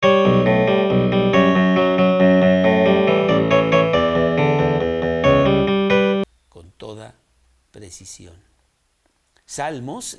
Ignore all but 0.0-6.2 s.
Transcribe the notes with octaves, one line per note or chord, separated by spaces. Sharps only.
G3 C#5
B1
A2
G3
B1
G3
F#2 C#5
F#2
F#3
F#3
F#2
F#2
A2
G3
E3
A1 D5
E3 C#5
E3 C#5
E2 D5
E2
D3
E2
E2
E2
C#2 C#5
G3
G3
G3 B4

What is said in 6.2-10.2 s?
con toda precisión. Salmos